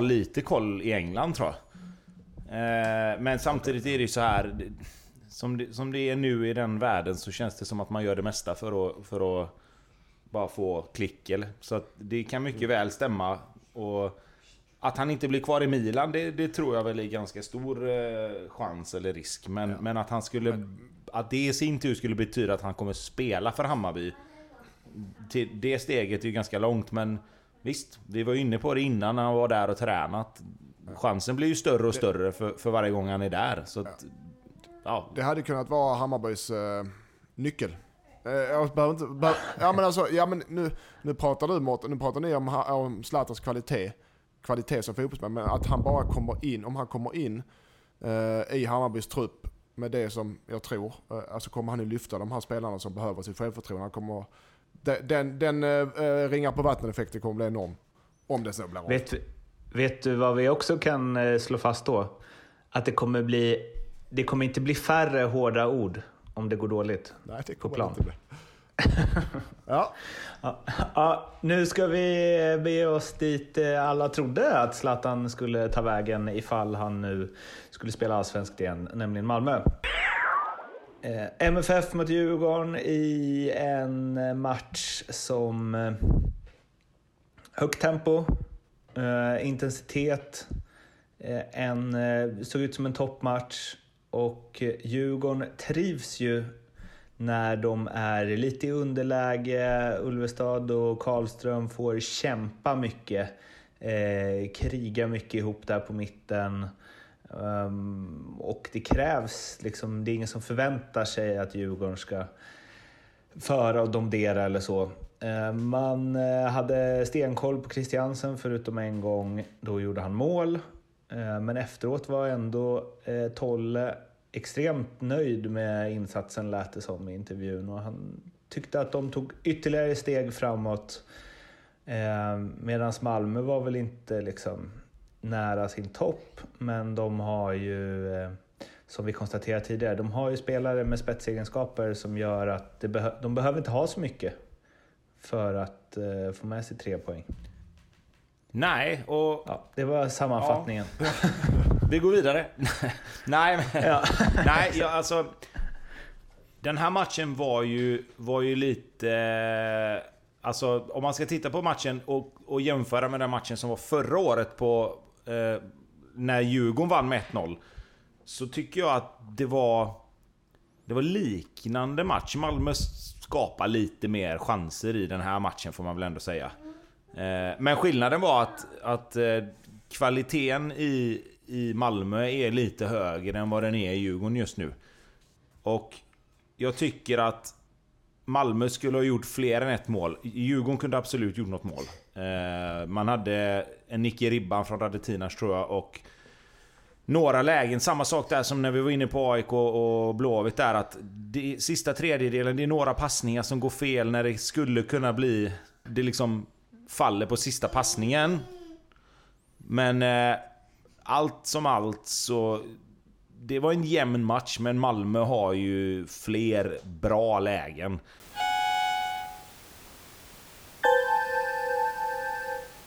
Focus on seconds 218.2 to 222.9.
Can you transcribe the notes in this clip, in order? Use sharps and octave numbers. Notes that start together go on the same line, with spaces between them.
F#5 G#5
B4 C5 G#5 A5 G6 A6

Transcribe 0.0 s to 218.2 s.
lite koll i England tror jag. Men samtidigt är det ju så här... Som det, som det är nu i den världen så känns det som att man gör det mesta för att, för att bara få klick. Eller? Så att det kan mycket väl stämma. Och att han inte blir kvar i Milan, det, det tror jag väl är ganska stor eh, chans eller risk. Men, men att han skulle... Att det i sin tur skulle betyda att han kommer spela för Hammarby till det steget är ju ganska långt men Visst, vi var ju inne på det innan när han var där och tränat. Chansen blir ju större och större för, för varje gång han är där. Så att, ja. Det hade kunnat vara Hammarbys eh, nyckel. Eh, jag behöver inte... Behöver, ja men alltså, ja men nu, nu pratar du Mårten, nu pratar ni om, om Zlatans kvalitet. Kvalitet som fotbollsspelare, men att han bara kommer in, om han kommer in eh, i Hammarbys trupp med det som jag tror, eh, alltså kommer han ju lyfta de här spelarna som behöver sitt självförtroende. Han kommer, den den, den eh, eh, ringar på vattnet-effekten kommer bli enorm. Om det så blir av. Vet, vet du vad vi också kan eh, slå fast då? Att det kommer bli... Det kommer inte bli färre hårda ord om det går dåligt. Nej, det på plan. inte bli. ja, Ja, ja, nu ska vi bege oss dit eh, alla trodde att Zlatan skulle ta vägen ifall han nu skulle spela allsvenskt igen, nämligen Malmö. Eh, MFF mot Djurgården i en eh, match som eh, högt tempo, eh, intensitet, eh, en, eh, såg ut som en toppmatch och Djurgården trivs ju när de är lite i underläge. Ulvestad och Karlström får kämpa mycket, eh, kriga mycket ihop där på mitten. Um, och det krävs, liksom, det är ingen som förväntar sig att Djurgården ska föra och domdera eller så. Ehm, man eh, hade stenkoll på Christiansen förutom en gång, då gjorde han mål. Eh, men efteråt var ändå eh, Tolle extremt nöjd med insatsen lät det som i intervjun och han tyckte att de tog ytterligare steg framåt. Eh, Medan Malmö var väl inte liksom nära sin topp, men de har ju som vi konstaterade tidigare, de har ju spelare med spetsegenskaper som gör att de behöver inte ha så mycket för att få med sig tre poäng. Nej, och Ja, det var sammanfattningen. vi går vidare. Nej, men... Ja. Nej, ja, alltså... Den här matchen var ju, var ju lite... eh, Alltså, om man ska titta på matchen och, och jämföra med den matchen som var förra året på... Eh, när Djurgården vann med 1-0. Så tycker jag att det var... Det var liknande match. Malmö skapar lite mer chanser i den här matchen får man väl ändå säga. Eh, men skillnaden var att, att eh, kvaliteten i, i Malmö är lite högre än vad den är i Djurgården just nu. Och jag tycker att Malmö skulle ha gjort fler än ett mål. Djurgården kunde absolut gjort något mål. Eh, man hade en nick i ribban från Radetinas tror jag och några lägen, samma sak där som när vi var inne på AIK och Blåvitt där att det, sista tredjedelen, det är några passningar som går fel när det skulle kunna bli... Det liksom faller på sista passningen. Men eh, allt som allt så... Det var en jämn match, men Malmö har ju fler bra lägen.